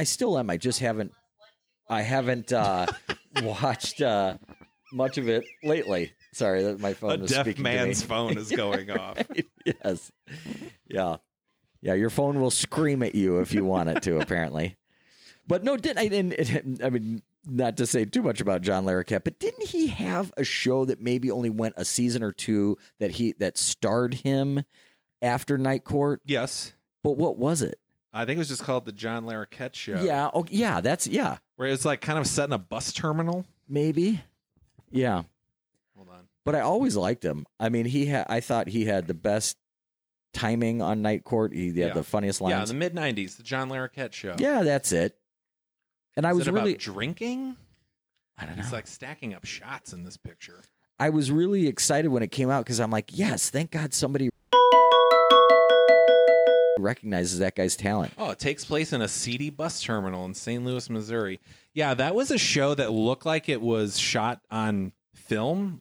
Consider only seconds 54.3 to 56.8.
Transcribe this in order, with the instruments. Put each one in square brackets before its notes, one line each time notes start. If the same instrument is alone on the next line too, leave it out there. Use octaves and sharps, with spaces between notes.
[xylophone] B4 B5
E5 B5
B4 C#6
E5 E6
B4 C#6
E5
B4
E5
B4
E5
B4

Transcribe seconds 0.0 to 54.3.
I still am. I just haven't I haven't uh, watched uh, much of it lately. Sorry, that my phone a deaf man's phone is going off. yes, yeah, yeah. Your phone will scream at you if you want it to. Apparently, but no, didn't I? Didn't, I mean, not to say too much about John Larroquette, but didn't he have a show that maybe only went a season or two that he that starred him after Night Court? Yes, But what was it? I think it was just called the John Larroquette Show. Yeah. Oh, yeah. That's yeah. where it's like kind of set in a bus terminal. Maybe. Yeah. Hold on. But I always liked him. I mean, he had. I thought he had the best timing on Night Court. He had Yeah. the funniest lines. Yeah, in the mid '90s, the John Larroquette Show. Yeah, that's it. And I Is was really. drinking. I don't know. He's like stacking up shots in this picture. I was really excited when it came out because I'm like, yes, thank God somebody